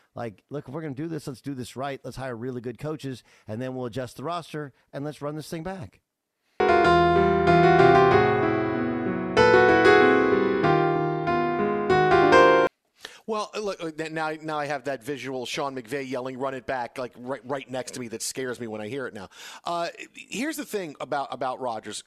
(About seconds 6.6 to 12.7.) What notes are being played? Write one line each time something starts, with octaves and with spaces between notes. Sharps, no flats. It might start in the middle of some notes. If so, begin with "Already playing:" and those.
Already playing: G#3 C#4 E4 F#4 G#4 A#4 B4
F4
E2 F4
G3
E3 F4
F#4
C3 F4 G4
F4 G4
A2 F#4 G#4
E4
B3
F#3
A#2 A4 B4
F#4
E4 F#4
F#4 G#4
C4
G3
D#3 F4 G4
D#3
B3 F4
G#3
D#3 F#4
F4 G4
D4
A#4 C5